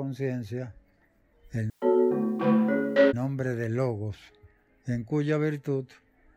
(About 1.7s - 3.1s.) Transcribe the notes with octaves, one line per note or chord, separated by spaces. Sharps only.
B3 F#4 A4 C#5
D3 A3 E4
D3 A3 E4
C#4 G#4 C#5
C#4 G#4 C#5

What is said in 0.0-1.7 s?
conciencia el